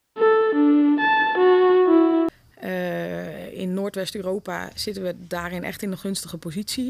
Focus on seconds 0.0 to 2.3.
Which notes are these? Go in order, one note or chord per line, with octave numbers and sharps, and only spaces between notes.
A4
D4
A5
F#4
E4